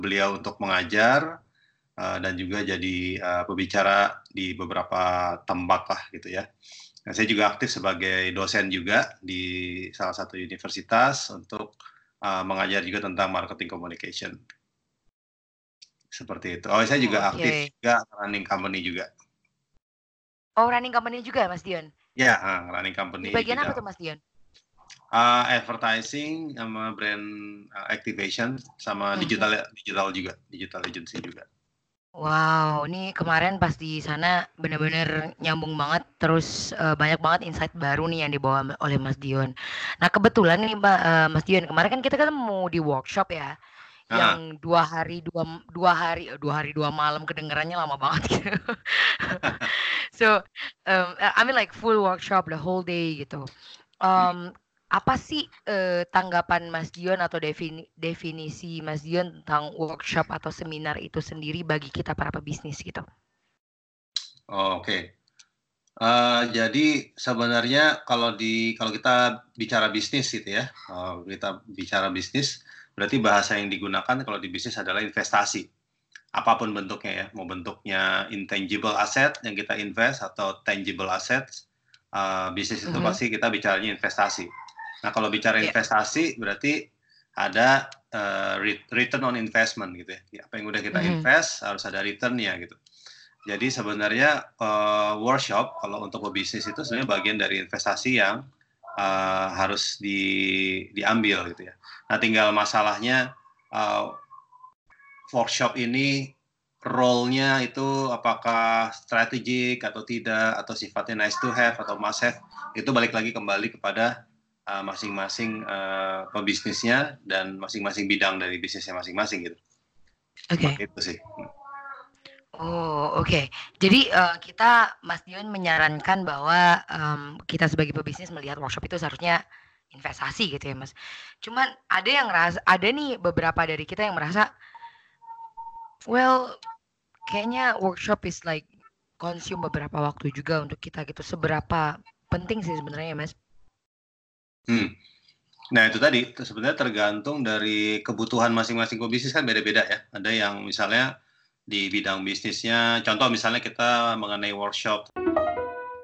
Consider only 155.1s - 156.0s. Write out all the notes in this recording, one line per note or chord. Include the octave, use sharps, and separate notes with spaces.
F#4
E4
D#5
F5
B4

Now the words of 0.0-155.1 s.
beliau untuk mengajar uh, dan juga jadi uh, pembicara di beberapa tempat lah gitu ya. Nah, saya juga aktif sebagai dosen juga di salah satu universitas untuk uh, mengajar juga tentang marketing communication. Seperti itu. Oh, saya juga okay. aktif juga running company juga. Oh, running company juga Mas Dion? Ya, uh, running company. Di bagian apa tuh Mas Dion? Uh, advertising sama brand uh, activation sama hmm. digital digital juga digital agency juga Wow, ini kemarin pas di sana bener-bener nyambung banget, terus uh, banyak banget insight baru nih yang dibawa oleh Mas Dion. Nah kebetulan nih Mbak uh, Mas Dion kemarin kan kita kan mau di workshop ya, ah. yang dua hari dua dua hari dua hari dua malam kedengarannya lama banget gitu. so um, I mean like full workshop the whole day gitu. Um, apa sih eh, tanggapan Mas Dion atau defini definisi Mas Dion tentang workshop atau seminar itu sendiri bagi kita para pebisnis gitu? Oh, Oke, okay. uh, jadi sebenarnya kalau di kalau kita bicara bisnis gitu ya, uh, kita bicara bisnis, berarti bahasa yang digunakan kalau di bisnis adalah investasi, apa pun bentuknya ya, mau bentuknya intangible asset yang kita invest atau tangible assets, uh, bisnis itu mm -hmm. pasti kita bicaranya investasi Nah, kalau bicara yeah. investasi berarti ada uh, return on investment gitu ya. Apa yang udah kita mm. invest harus ada returnnya gitu. Jadi sebenarnya uh, workshop kalau untuk pebisnis itu sebenarnya bagian dari investasi yang uh, harus di, diambil gitu ya. Nah tinggal masalahnya uh, workshop ini role-nya itu apakah strategik atau tidak atau sifatnya nice to have atau must have itu balik lagi kembali kepada masing-masing uh, pebisnisnya dan masing-masing bidang dari bisnisnya masing-masing gitu. Oke. Itu sih. Oh, oke. Jadi uh, kita Mas Dion menyarankan bahwa um, kita sebagai pebisnis melihat workshop itu seharusnya investasi gitu ya, Mas. Cuman ada yang merasa ada nih beberapa dari kita yang merasa well, kayaknya workshop is like consume beberapa waktu juga untuk kita gitu. Seberapa penting sih sebenarnya, Mas? Hmm. Nah itu tadi sebenarnya tergantung dari kebutuhan masing-masing pebisnis kan beda-beda ya. Ada yang misalnya di bidang bisnisnya, contoh misalnya kita mengenai workshop